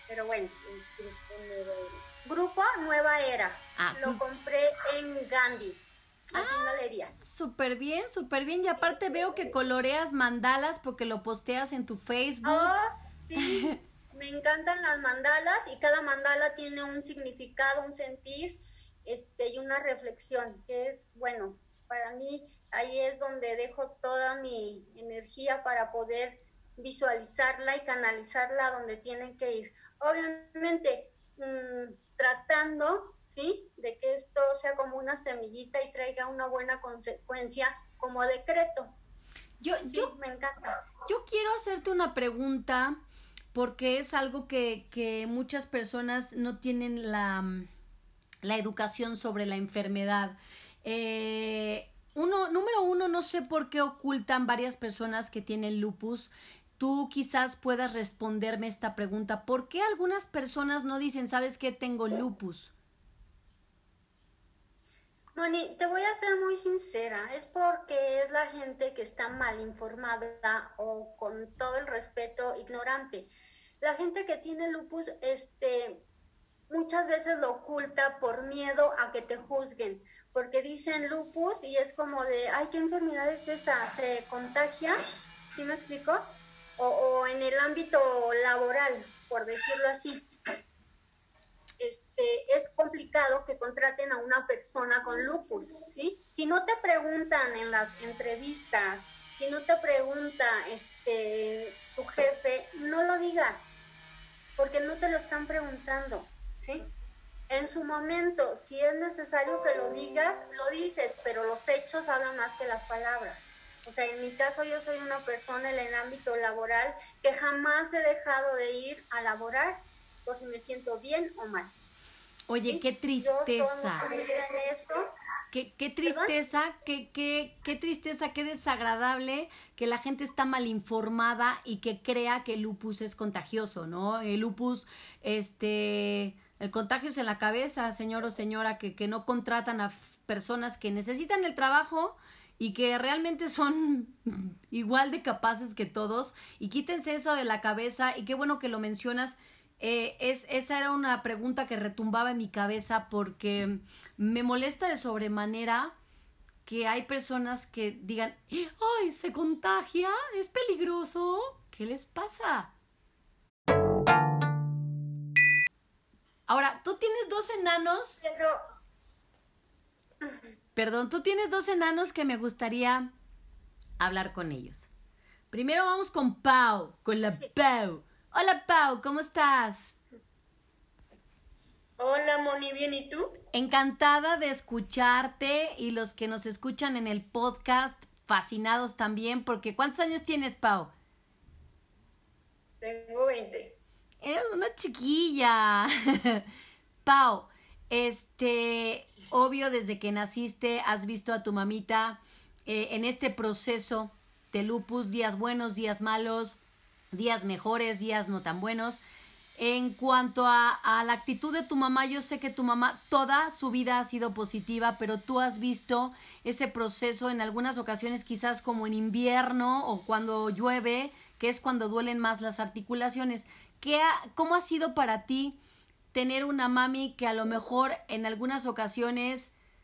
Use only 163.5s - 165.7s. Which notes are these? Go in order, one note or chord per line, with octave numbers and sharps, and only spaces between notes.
F#1 D3 E4 B4 C#5 E5
D3 E3 A#3 F4 A4 F#5 A5
D4
B6 D#7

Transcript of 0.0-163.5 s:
Pero bueno, Grupo Nueva Era. Ah, Lo compré en Gandhi. Ah, galerías. Súper bien, súper bien. Y aparte veo que coloreas mandalas porque lo posteas en tu Facebook. Oh, sí. Me encantan las mandalas y cada mandala tiene un significado, un sentir este, y una reflexión, que es, bueno, para mí ahí es donde dejo toda mi energía para poder visualizarla y canalizarla donde tienen que ir. Obviamente, mm, tratando ¿sí? De que esto sea como una semillita y traiga una buena consecuencia como decreto. Yo, yo, me encanta. Yo quiero hacerte una pregunta porque es algo que, que muchas personas no tienen la, la educación sobre la enfermedad. Eh, uno, número uno, no sé por qué ocultan varias personas que tienen lupus. Tú quizás puedas responderme esta pregunta. ¿Por qué algunas personas no dicen, sabes que tengo lupus? Moni, te voy a ser muy sincera, es porque es la gente que está mal informada o con todo el respeto ignorante. La gente que tiene lupus, este, muchas veces lo oculta por miedo a que te juzguen, porque dicen lupus y es como de, ay, ¿qué enfermedad es esa? ¿Se contagia? ¿Sí me explico? O, o en el ámbito laboral, por decirlo así. Este, es complicado que contraten a una persona con lupus, ¿sí? Si no te preguntan en las entrevistas, si no te pregunta este, tu jefe, no lo digas, porque no te lo están preguntando, ¿sí? En su momento, si es necesario que lo digas, lo dices, pero los hechos hablan más que las palabras. O sea, en mi caso yo soy una persona en el ámbito laboral que jamás he dejado de ir a laborar por si me siento bien o mal. Oye, qué tristeza. Qué, qué, tristeza, qué, qué, qué tristeza, qué desagradable que la gente está mal informada y que crea que el lupus es contagioso, ¿no? El lupus, este, el contagio es en la cabeza, señor o señora, que, que no contratan a personas que necesitan el trabajo y que realmente son igual de capaces que todos y quítense eso de la cabeza y qué bueno que lo mencionas eh, es, esa era una pregunta que retumbaba en mi cabeza porque me molesta de sobremanera que hay personas que digan, ay, se contagia, es peligroso, ¿qué les pasa?